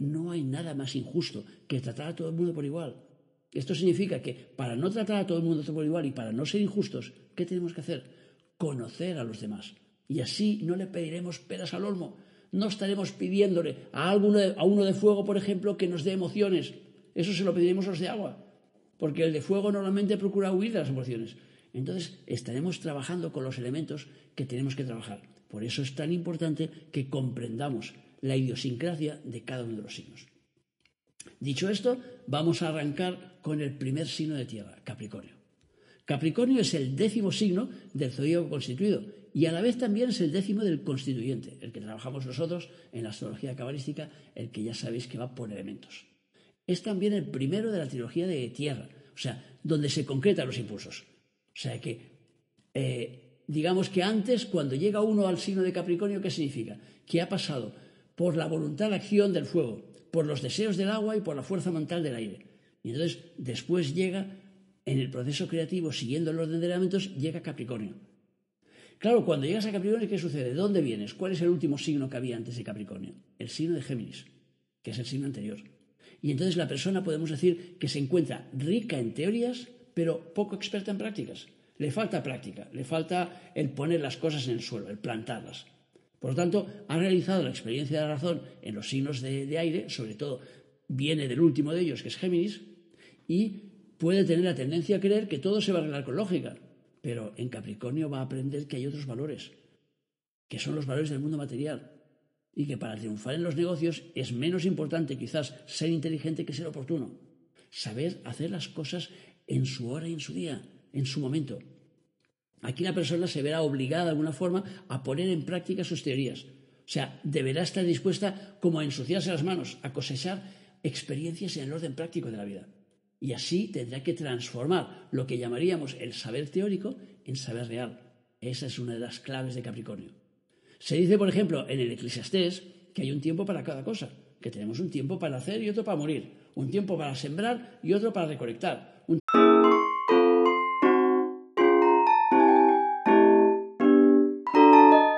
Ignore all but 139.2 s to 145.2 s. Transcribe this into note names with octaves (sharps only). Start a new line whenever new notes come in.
E6
A#3 C#4 E4 G#4 D#6
C6
C#6
C4 F4 A4 B5
C6
C4 D#4 F#4 C#6
C#4 F4 G#4 C6
A#5
A5
C4 E4 G4 A5
G#5
G5
G#5
G5
A3 C4 E4 G4 A5
B3 D4 G4
B5
D4 F#4 A4 A#5
A5
D#5